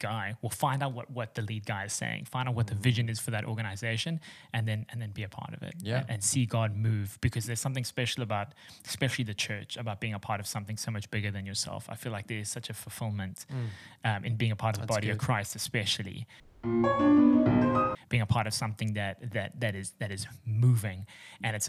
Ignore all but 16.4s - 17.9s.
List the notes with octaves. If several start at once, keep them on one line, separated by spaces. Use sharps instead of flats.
A#2
C#5
D4
B3
D#4
B1
C5
D#6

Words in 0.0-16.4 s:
guy well find out what what the lead guy is saying find out what the vision is for that organization and then and then be a part of it yeah. and, and see god move because there's something special about especially the church about being a part of something so much bigger than yourself i feel like there's such a fulfillment mm. um, in being a part of That's body good. of Christ, especially